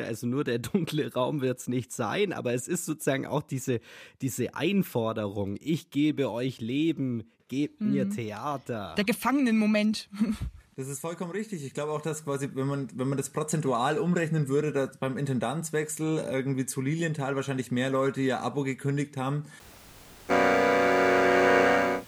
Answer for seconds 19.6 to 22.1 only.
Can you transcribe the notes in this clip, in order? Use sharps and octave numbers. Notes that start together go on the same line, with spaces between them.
F#2 B2 G3 A#3 B3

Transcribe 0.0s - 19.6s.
Also nur der dunkle Raum wird es nicht sein. Aber es ist sozusagen auch diese, diese Einforderung. Ich gebe euch Leben, gebt mhm. mir Theater. Der Gefangenenmoment. Das ist vollkommen richtig. Ich glaube auch, dass quasi, wenn man, wenn man das prozentual umrechnen würde, dass beim Intendanzwechsel irgendwie zu Lilienthal wahrscheinlich mehr Leute ihr Abo gekündigt haben,